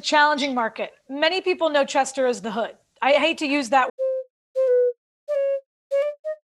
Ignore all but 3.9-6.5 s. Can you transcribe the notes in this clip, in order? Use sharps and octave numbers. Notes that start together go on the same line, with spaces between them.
C5
C5
B4
D5
C#5
C#5
D5
D#5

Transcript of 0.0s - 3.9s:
a challenging market. Many people know Chester as the hood. I hate to use that